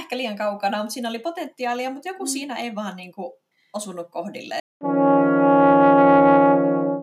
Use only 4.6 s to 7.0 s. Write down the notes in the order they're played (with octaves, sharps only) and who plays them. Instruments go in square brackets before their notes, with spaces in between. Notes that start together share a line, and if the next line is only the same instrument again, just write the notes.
[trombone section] D#3 F3 C#4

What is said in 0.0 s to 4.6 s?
ehkä liian kaukana, mutta siinä oli potentiaalia, mutta joku mm. siinä ei vaan niinku osunut kohdille.